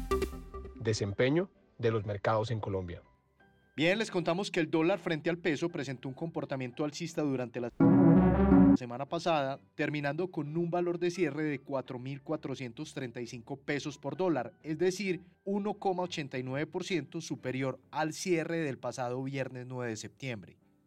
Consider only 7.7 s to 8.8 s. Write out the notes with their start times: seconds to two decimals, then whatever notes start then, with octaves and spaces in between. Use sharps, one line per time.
7.80 B2 E3 G3 C#4
7.92 F#3
8.03 E3
8.16 C#2 F#3
8.34 G3
8.51 B2 F#3 G3 C#4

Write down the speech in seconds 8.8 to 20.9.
semana pasada, terminando con un valor de cierre de 4.435 pesos por dólar, es decir, 1,89% superior al cierre del pasado viernes 9 de septiembre.